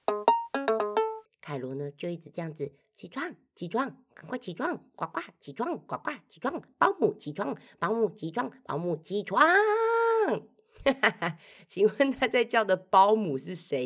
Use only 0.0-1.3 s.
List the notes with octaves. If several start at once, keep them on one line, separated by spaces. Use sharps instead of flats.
G#3
A#5
C#4
A3
G#3
A4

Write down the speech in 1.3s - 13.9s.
凯罗呢就一直这样子起床，起床，赶快起床，呱呱起床，呱呱起床，保姆起床，保姆起床，保姆起床。哈哈哈，请问他在叫的保姆是谁？